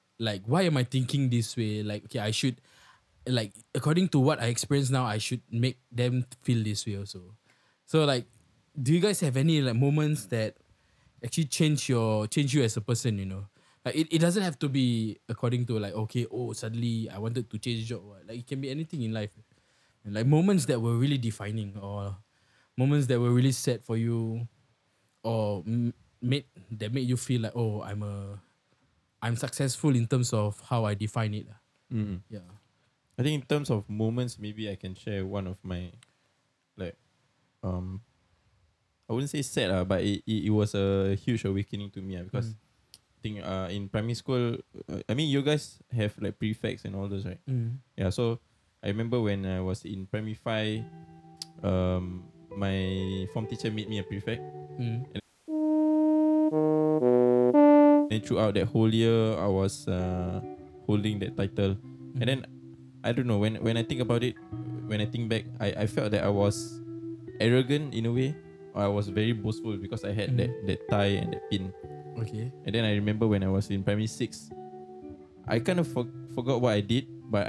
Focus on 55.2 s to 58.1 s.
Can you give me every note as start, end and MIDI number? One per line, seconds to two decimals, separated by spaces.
55.50 56.51 63
56.52 56.98 51
57.01 57.50 47
57.54 58.03 62